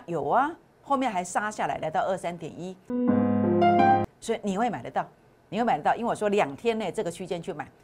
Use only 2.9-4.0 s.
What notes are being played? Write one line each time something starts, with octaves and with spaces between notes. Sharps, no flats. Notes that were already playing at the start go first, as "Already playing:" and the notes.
Already playing: B3
G#2
F3
F5
G#2 G5